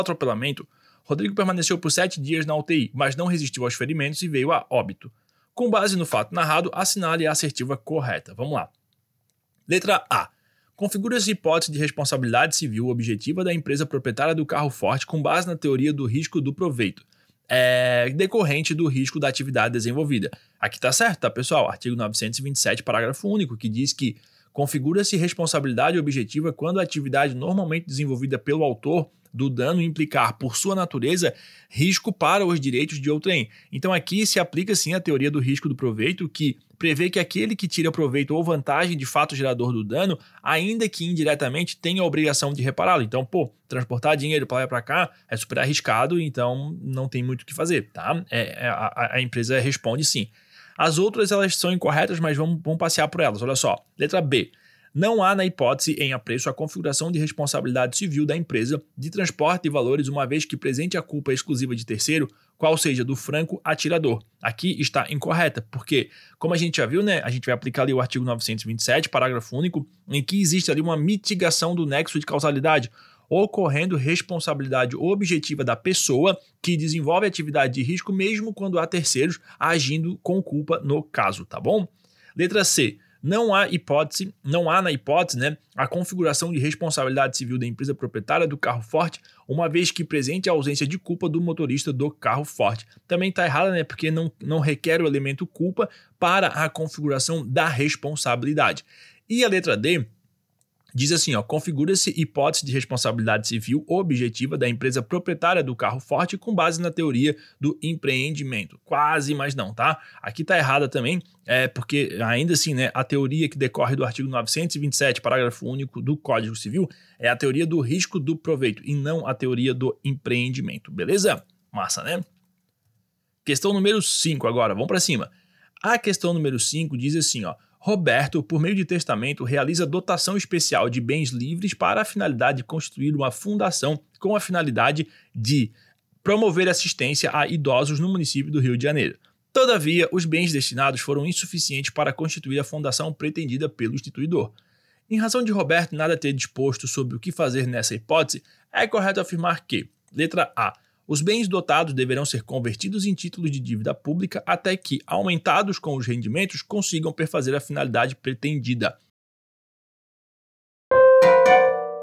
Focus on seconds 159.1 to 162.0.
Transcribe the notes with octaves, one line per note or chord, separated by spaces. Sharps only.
C5
A#4 B4 F5
D5 F#5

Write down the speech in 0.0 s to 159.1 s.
atropelamento, Rodrigo permaneceu por sete dias na UTI, mas não resistiu aos ferimentos e veio a óbito. Com base no fato narrado, assinale a assertiva correta. Vamos lá. Letra A. Configura-se hipótese de responsabilidade civil objetiva da empresa proprietária do carro forte com base na teoria do risco do proveito, é, decorrente do risco da atividade desenvolvida. Aqui tá certo, tá, pessoal? Artigo 927, parágrafo único, que diz que configura-se responsabilidade objetiva quando a atividade normalmente desenvolvida pelo autor do dano implicar, por sua natureza, risco para os direitos de outrem. Então aqui se aplica sim a teoria do risco do proveito, que prevê que aquele que tira proveito ou vantagem de fato gerador do dano, ainda que indiretamente, tenha a obrigação de repará-lo. Então, pô, transportar dinheiro para lá e para cá é super arriscado, então não tem muito o que fazer, tá? É, é a, a, empresa responde sim. As outras elas são incorretas, mas vamos, vamos passear por elas. Olha só, letra B. Não há na hipótese em apreço a configuração de responsabilidade civil da empresa de transporte de valores, uma vez que presente a culpa exclusiva de terceiro, qual seja do franco atirador. Aqui está incorreta, porque, como a gente já viu, né, a gente vai aplicar ali o artigo 927, parágrafo único, em que existe ali uma mitigação do nexo de causalidade, ocorrendo responsabilidade objetiva da pessoa que desenvolve atividade de risco, mesmo quando há terceiros agindo com culpa no caso, tá bom? Letra C. Não há hipótese, não há na hipótese, né, a configuração de responsabilidade civil da empresa proprietária do carro forte, uma vez que presente a ausência de culpa do motorista do carro forte. Também está errada, né, porque não, não requer o elemento culpa para a configuração da responsabilidade. E a letra D Diz assim, ó, configura-se hipótese de responsabilidade civil objetiva da empresa proprietária do carro forte com base na teoria do empreendimento. Quase, mas não, tá? Aqui tá errada também, é porque ainda assim, né, a teoria que decorre do artigo 927, parágrafo único do Código Civil, é a teoria do risco do proveito e não a teoria do empreendimento, beleza? Massa, né? Questão número 5 agora, vamos para cima. A questão número 5 diz assim, ó: Roberto, por meio de testamento, realiza dotação especial de bens livres para a finalidade de constituir uma fundação com a finalidade de promover assistência a idosos no município do Rio de Janeiro. Todavia, os bens destinados foram insuficientes para constituir a fundação pretendida pelo instituidor. Em razão de Roberto nada ter disposto sobre o que fazer nessa hipótese, é correto afirmar que, letra A, os bens dotados deverão ser convertidos em títulos de dívida pública até que, aumentados com os rendimentos, consigam perfazer a finalidade pretendida.